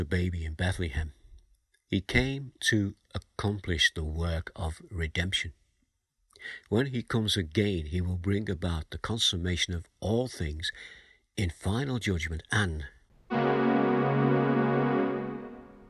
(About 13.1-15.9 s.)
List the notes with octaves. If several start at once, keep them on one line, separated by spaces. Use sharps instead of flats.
C#3 G#3 A#3 B3 F#4